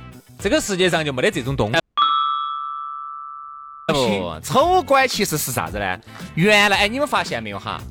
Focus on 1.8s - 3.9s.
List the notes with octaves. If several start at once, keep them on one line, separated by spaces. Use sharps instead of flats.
D6 E6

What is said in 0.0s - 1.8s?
这个世界上就没得这种东西。